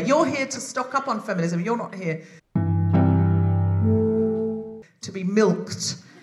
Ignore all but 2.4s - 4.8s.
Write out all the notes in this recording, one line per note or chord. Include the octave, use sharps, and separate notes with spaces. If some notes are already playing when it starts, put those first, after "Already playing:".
G2 E3
C3 E3 G3
A3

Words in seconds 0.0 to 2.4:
You're here to stock up on feminism. You're not here